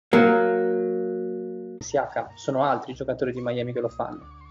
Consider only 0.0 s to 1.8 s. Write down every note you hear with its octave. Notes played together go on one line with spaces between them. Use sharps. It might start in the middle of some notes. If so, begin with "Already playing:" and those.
F#3 A#3